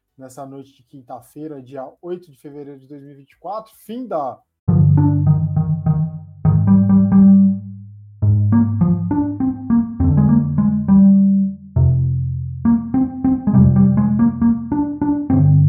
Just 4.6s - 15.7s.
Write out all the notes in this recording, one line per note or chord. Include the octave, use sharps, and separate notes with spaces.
G2 D3 F3
D4
D#3
D#3
D#3
G#2 D#3
G3
G3
G3
G#2
A#3
F3
D4
C4
A#3
F2 D3 C4
G#3
A#3
G#3
G3
F2 C3
A#3
C4
C4
G#3
F2 C3 G3
G3
G#3
A#3
A#3
D4
D4
G2 D3 C4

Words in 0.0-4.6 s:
nessa noite de quinta-feira, dia 8 de fevereiro de 2024, fim da